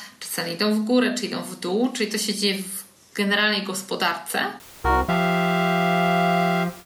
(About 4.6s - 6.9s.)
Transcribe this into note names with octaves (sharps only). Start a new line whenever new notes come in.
C2 F#4 A#4
F3 G4 E5 F5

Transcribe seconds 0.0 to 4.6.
czy ceny idą w górę, czy idą w dół, czyli to się dzieje w generalnej gospodarce,